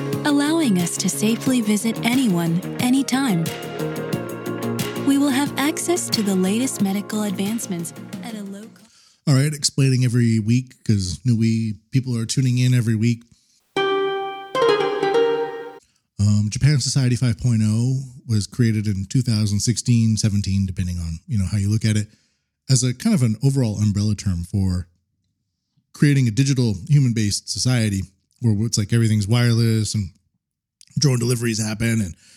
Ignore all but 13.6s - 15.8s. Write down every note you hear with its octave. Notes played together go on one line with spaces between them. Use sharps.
G4
C5
A#4
G#4
G4
G4
A#4